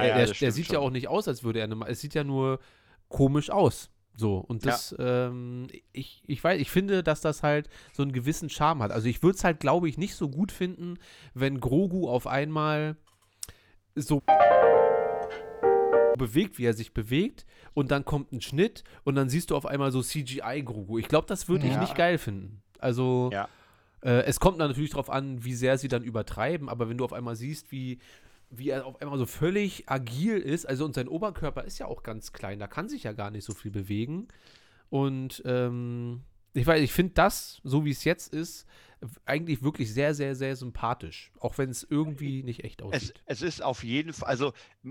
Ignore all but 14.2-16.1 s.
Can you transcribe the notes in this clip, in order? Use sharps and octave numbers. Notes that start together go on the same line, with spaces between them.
D#5 G5
D5 F5
C5 D#5
A#4 D5
A4 C5
G4 A#4
A#4 D5